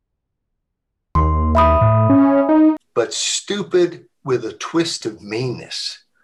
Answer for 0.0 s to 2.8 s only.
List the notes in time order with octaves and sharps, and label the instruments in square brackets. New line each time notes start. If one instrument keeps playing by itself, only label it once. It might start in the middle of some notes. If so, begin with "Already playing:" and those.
[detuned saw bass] D#2 [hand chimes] C6
[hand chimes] E5 B5 D#6
[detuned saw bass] A2
C#4
D#4